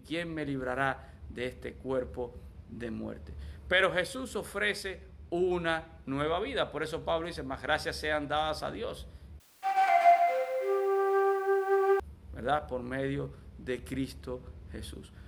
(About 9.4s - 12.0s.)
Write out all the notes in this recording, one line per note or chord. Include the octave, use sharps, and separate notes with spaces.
G5
G5
F5
F5
C5
G4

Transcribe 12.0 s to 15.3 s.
¿verdad? Por medio de Cristo Jesús.